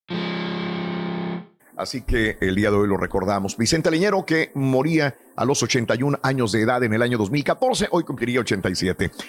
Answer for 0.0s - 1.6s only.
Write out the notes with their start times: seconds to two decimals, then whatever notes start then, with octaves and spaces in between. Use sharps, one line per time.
0.10 F3 G#3